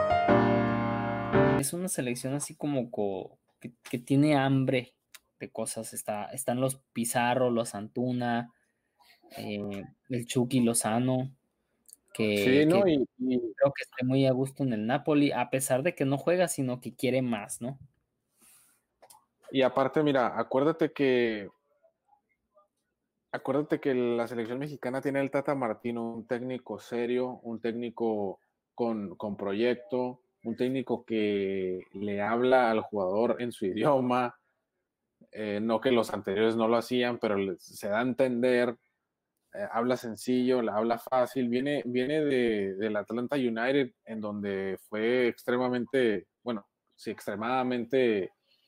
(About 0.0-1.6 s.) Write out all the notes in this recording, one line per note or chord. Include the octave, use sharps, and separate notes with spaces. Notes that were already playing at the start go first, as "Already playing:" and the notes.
Already playing: G2 D3 D#5
F5
C2 A#2 G3 D4
D2 C3 G3 D4